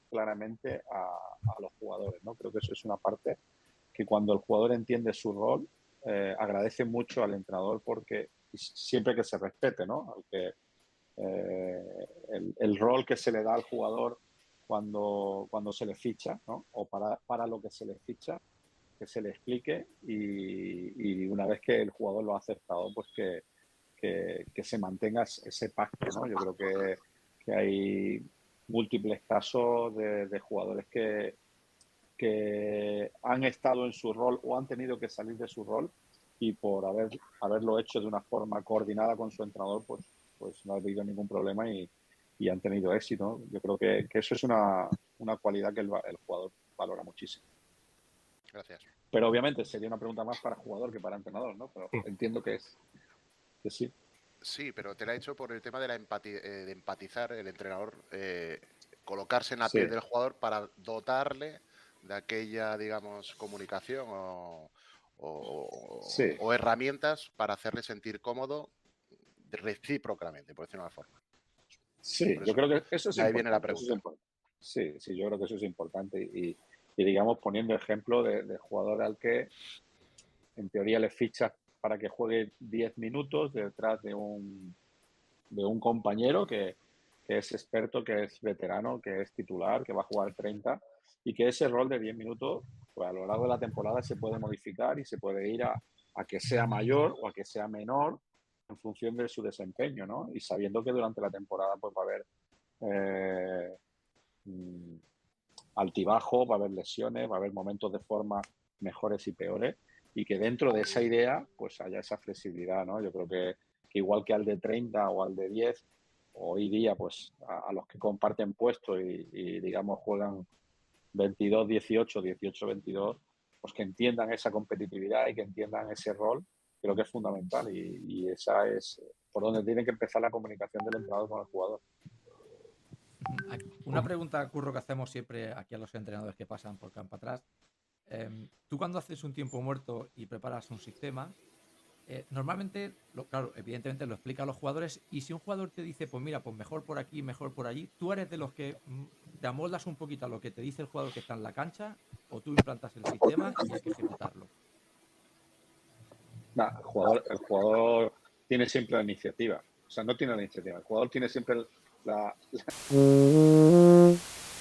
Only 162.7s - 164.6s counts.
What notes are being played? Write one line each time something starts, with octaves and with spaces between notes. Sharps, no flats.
C#3
D#3
F3